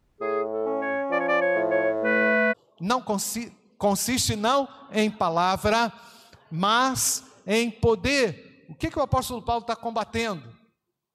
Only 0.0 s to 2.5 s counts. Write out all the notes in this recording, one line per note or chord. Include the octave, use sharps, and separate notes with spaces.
A2 G#4
A4
C#4
C#5
F3 D5
C#5
D5
C#5
A2
C#5
A3 B4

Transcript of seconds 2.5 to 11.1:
não consiste, consiste não em palavra, mas em poder. O que, que o apóstolo Paulo está combatendo?